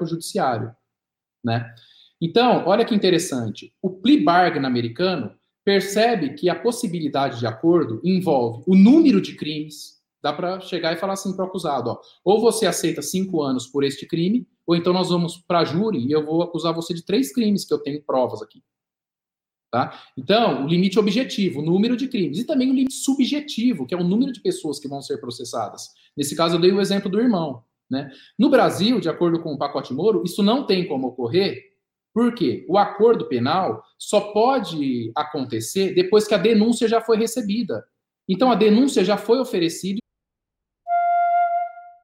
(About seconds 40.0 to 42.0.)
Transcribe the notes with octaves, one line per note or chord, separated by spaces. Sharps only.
F5